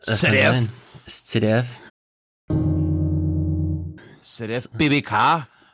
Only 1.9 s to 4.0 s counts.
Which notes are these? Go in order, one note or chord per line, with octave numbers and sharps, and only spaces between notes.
F2 A#2 D3 D#3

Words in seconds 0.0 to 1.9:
Das sein. Ist CDF.